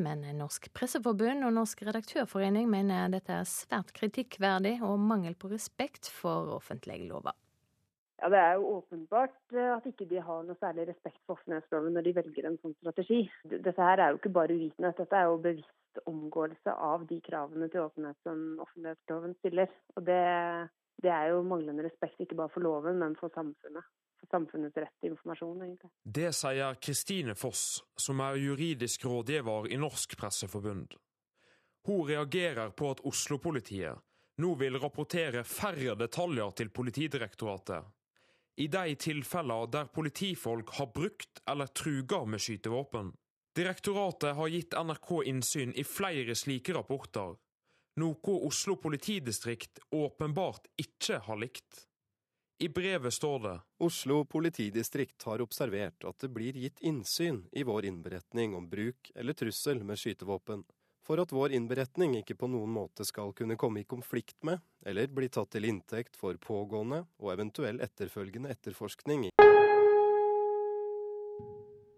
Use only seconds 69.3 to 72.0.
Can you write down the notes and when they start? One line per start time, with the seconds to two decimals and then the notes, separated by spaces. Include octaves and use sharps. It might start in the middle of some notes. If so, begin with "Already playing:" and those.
69.39 G#4 G#5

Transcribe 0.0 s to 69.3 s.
men Norsk Presseforbund og Norsk Redaktørforening mener dette er svært kritikkverdig og mangel på respekt for offentlige lover. Ja, Det er jo åpenbart at ikke de har noe særlig respekt for offentlighetsloven når de velger en sånn strategi. Dette her er jo ikke bare uvitenhet, dette er jo bevisst omgåelse av de kravene til åpenhet som offentlighetsloven stiller. Og det, det er jo manglende respekt ikke bare for loven, men for samfunnet. Samfunnets rett til informasjon, egentlig. Det sier Kristine Foss, som er juridisk rådgiver i Norsk Presseforbund. Hun reagerer på at Oslo-politiet nå vil rapportere færre detaljer til Politidirektoratet. I de tilfeller der politifolk har brukt eller truga med skytevåpen. Direktoratet har gitt NRK innsyn i flere slike rapporter, noe Oslo politidistrikt åpenbart ikke har likt. I brevet står det Oslo politidistrikt har observert at det blir gitt innsyn i vår innberetning om bruk eller trussel med skytevåpen, for at vår innberetning ikke på noen måte skal kunne komme i konflikt med eller bli tatt til inntekt for pågående og eventuell etterfølgende etterforskning